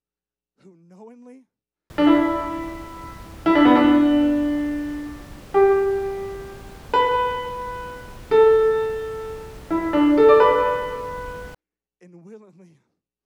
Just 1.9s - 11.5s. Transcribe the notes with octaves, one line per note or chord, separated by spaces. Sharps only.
D4
E4
E4
D4
B3
D4
G4
B4
A4
E4
D4
A4
D5
B4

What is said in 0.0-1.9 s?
who knowingly